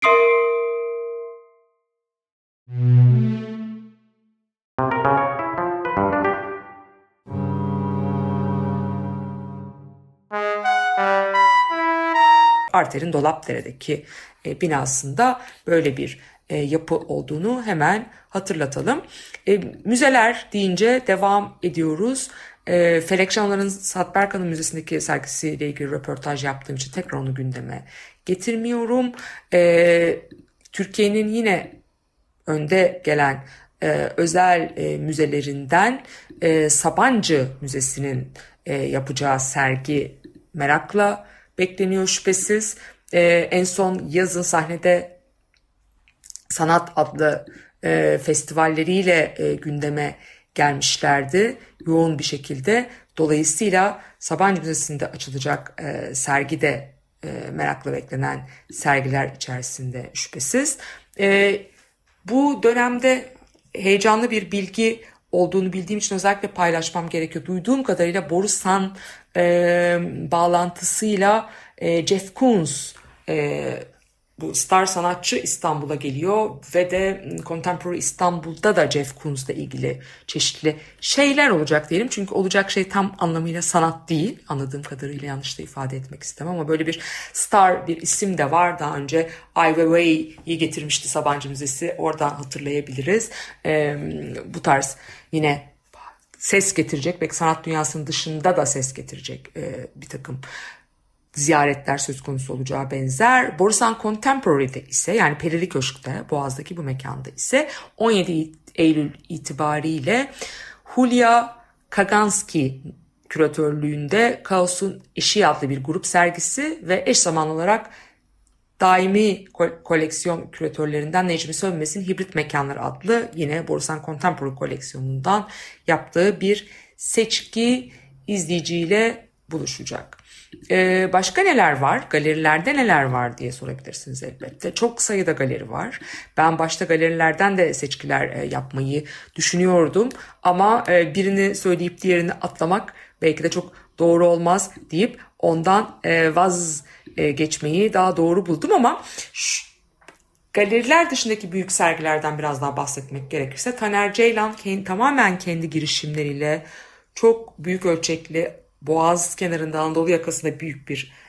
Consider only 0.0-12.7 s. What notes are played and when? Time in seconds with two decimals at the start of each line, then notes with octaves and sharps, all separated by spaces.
0.02 A#4 E5 C6 D#6 C7 D7
2.66 B2
3.05 A3
4.79 C3
4.91 A#4
5.05 C#3
5.17 C#5
5.39 E4
5.58 F3
5.85 B4
5.97 G2
6.13 D4
6.24 G4
7.28 G2 C#3
10.32 G#3
10.64 F#5
10.97 G3
11.34 B5
11.71 E4
12.14 A#5